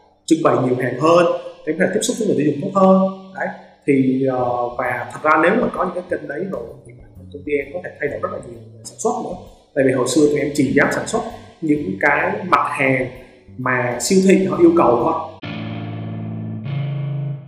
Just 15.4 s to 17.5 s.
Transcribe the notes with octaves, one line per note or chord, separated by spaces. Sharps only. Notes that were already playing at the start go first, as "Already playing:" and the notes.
A2 E3 D4 F4
C#3 E3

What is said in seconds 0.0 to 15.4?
trưng bày nhiều hàng hơn để có thể tiếp xúc với người tiêu dùng tốt hơn. Đấy thì uh, và thật ra nếu mà có những cái kênh đấy rồi thì công ty em có thể thay đổi rất là nhiều sản xuất nữa. Tại vì hồi xưa tụi em chỉ dám sản xuất những cái mặt hàng mà siêu thị họ yêu cầu thôi.